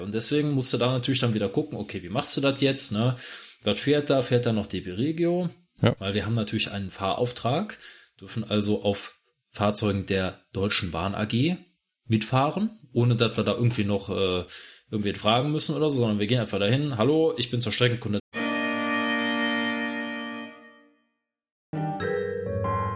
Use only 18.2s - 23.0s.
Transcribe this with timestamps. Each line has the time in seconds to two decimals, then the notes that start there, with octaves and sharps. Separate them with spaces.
18.34 A#3 D4 D#5
21.73 D#3 G3 D4 G4
22.00 G2 F#3 G#4 A#4 B4 E6 G6
22.46 F2 G#2 C#5
22.64 G1 C6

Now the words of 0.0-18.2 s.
Und deswegen musst du da natürlich dann wieder gucken, okay, wie machst du das jetzt? Ne? Was fährt da? Fährt da noch DB Regio? Ja. Weil wir haben natürlich einen Fahrauftrag, dürfen also auf Fahrzeugen der Deutschen Bahn AG mitfahren, ohne dass wir da irgendwie noch äh, irgendwen fragen müssen oder so, sondern wir gehen einfach dahin, hallo, ich bin zur Streckenkunde